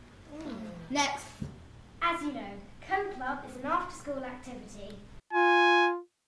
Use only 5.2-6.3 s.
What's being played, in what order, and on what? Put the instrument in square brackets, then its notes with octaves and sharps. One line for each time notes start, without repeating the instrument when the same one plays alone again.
[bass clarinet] F4 [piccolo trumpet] G#5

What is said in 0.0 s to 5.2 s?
Mm. Next. As you know, Code Club is an after school activity